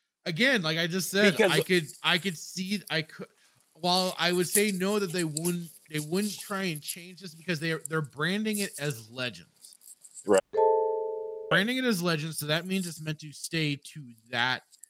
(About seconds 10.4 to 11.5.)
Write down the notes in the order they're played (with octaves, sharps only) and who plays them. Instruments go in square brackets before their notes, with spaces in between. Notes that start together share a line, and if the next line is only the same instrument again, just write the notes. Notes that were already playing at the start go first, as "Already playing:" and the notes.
[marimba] G#4 A4 C5 D#5 A5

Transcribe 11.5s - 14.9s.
Branding it as legends, so that means it's meant to stay to that